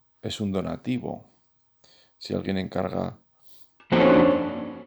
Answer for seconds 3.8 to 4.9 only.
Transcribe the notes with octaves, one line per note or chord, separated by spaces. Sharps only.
F3 A#3 C4 D#4 F#4 A4
C#4
D4
C#4